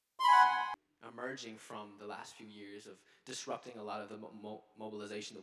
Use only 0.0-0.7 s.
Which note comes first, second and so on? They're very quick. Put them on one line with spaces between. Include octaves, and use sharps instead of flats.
C6 B5 G#5 F#5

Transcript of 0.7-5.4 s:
emerging from the last few years of disrupting a lot of the mo- mobilization that